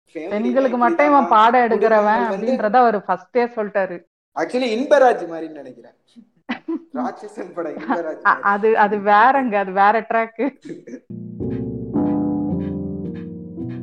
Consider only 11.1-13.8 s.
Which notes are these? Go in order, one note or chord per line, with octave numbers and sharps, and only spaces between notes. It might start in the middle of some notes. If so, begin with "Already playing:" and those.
Already playing: A#2 F3 G#3
C2 A#2 F#3 A3 C4
G2 D3 F3 G#3 B3
F2 D3 G3
G#2 F3 A#3
B2 F#3 B3 E4